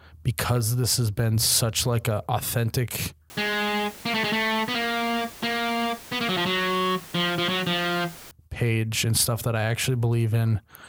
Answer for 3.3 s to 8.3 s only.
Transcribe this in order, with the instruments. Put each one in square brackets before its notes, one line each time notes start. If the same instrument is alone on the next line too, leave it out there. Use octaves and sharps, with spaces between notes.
[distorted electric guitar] G#3
A#3
A3
G#3
A3
B3
A#3
A#3
B3
A#3
F#3
F3
F#3
F3
F3
F#3
F3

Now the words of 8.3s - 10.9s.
page and stuff that I actually believe in,